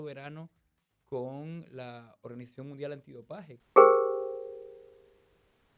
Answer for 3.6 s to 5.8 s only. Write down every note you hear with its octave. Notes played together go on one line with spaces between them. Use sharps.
G4 G#4 A#4 C5 G5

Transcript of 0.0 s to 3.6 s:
verano con la Organización Mundial Antidopaje,